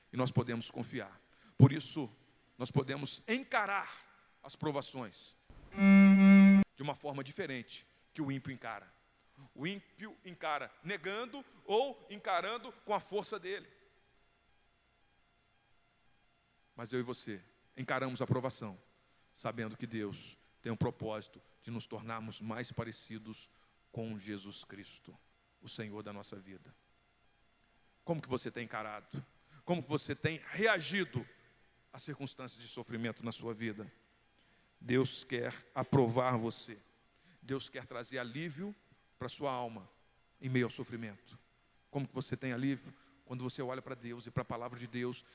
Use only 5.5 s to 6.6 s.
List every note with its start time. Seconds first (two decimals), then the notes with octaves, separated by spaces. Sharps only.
5.75 G3
6.17 G3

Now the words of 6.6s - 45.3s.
de uma forma diferente que o ímpio encara. O ímpio encara negando ou encarando com a força dele. Mas eu e você encaramos a provação, sabendo que Deus tem um propósito de nos tornarmos mais parecidos com Jesus Cristo. o Senhor da nossa vida. Como que você tem encarado? Como que você tem reagido às circunstâncias de sofrimento na sua vida? Deus quer aprovar você. Deus quer trazer alívio para sua alma em meio ao sofrimento. Como que você tem alívio? Quando você olha para Deus e para a palavra de Deus